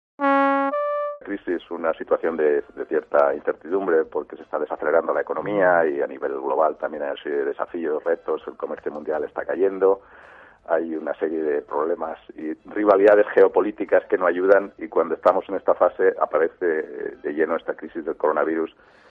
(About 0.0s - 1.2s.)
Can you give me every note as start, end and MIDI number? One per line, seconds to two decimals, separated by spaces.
0.22 0.68 61
0.72 1.14 74